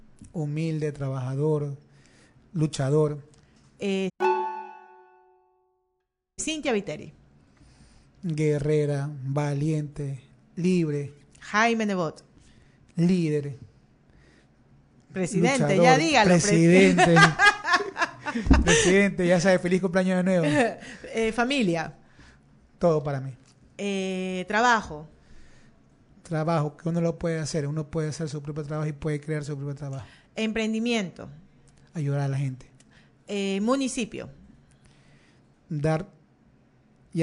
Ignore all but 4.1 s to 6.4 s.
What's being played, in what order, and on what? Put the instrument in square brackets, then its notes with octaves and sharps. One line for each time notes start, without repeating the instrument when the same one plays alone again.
[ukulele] F#4 G#5 A5